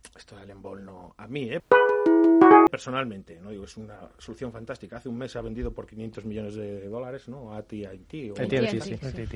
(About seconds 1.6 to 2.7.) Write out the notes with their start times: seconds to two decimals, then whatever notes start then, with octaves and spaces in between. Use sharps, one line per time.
1.72 G#4 B4
1.89 G#4
2.06 E4
2.24 E4
2.41 E4 F#4
2.51 G#4